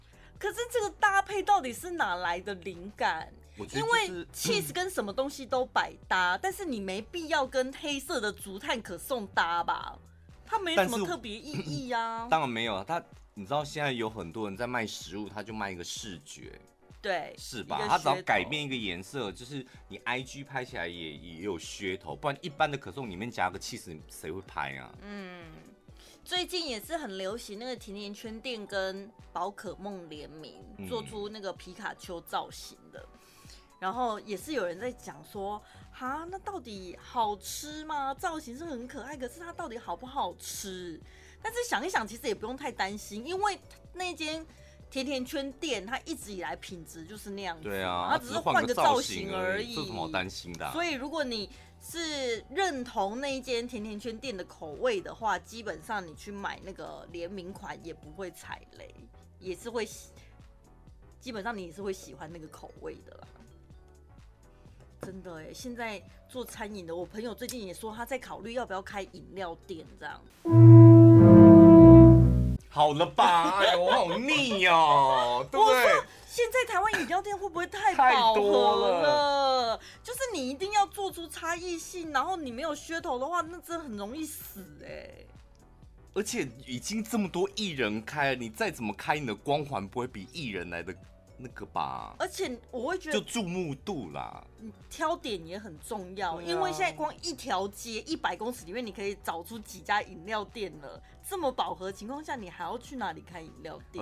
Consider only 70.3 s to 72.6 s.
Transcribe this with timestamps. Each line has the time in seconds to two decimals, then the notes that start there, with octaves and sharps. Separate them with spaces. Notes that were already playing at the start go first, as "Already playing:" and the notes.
70.48 A#2 E4
71.14 G#1 F3
71.76 B1 B2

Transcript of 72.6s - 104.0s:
好了吧， 哎呦，我好腻哦，对不对？现在台湾饮料店会不会太饱和了？了就是你一定要做出差异性，然后你没有噱头的话，那真的很容易死哎。而且已经这么多艺人开了，你再怎么开，你的光环不会比艺人来的。那个吧，而且我会觉得就注目度啦，你挑点也很重要，啊、因为现在光一条街一百公尺里面，你可以找出几家饮料店了。这么饱和的情况下，你还要去哪里开饮料店？